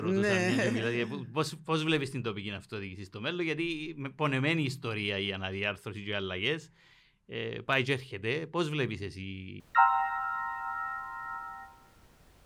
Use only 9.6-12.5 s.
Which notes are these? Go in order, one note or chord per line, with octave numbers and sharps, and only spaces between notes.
G5 A#5 C6 E6 F6 A#6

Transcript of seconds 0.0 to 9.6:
ρωτούσα. Ναι. Δηλαδή, πώς, πώς βλέπεις την τοπική αυτοδιοίκηση στο μέλλον, γιατί με πονεμένη ιστορία η αναδιάρθρωση και οι αλλαγές ε, πάει και έρχεται. Πώς βλέπεις εσύ